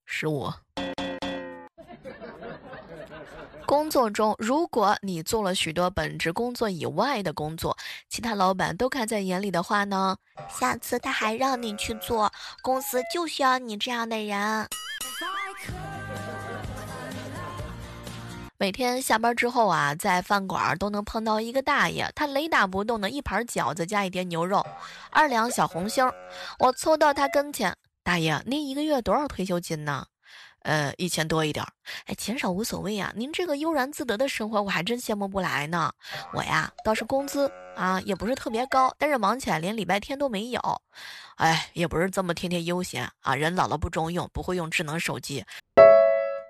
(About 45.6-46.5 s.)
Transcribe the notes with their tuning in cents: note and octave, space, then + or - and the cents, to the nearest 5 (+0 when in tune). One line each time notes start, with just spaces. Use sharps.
C#5 +0 E5 +0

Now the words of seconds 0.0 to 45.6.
十五。工作中，如果你做了许多本职工作以外的工作，其他老板都看在眼里的话呢，下次他还让你去做，公司就需要你这样的人。每天下班之后啊，在饭馆都能碰到一个大爷，他雷打不动的一盘饺子加一碟牛肉，二两小红星。我凑到他跟前，大爷，您一个月多少退休金呢？呃，一千多一点儿，哎，钱少无所谓啊。您这个悠然自得的生活，我还真羡慕不来呢。我呀，倒是工资啊，也不是特别高，但是忙起来连礼拜天都没有。哎，也不是这么天天悠闲啊。人老了不中用，不会用智能手机，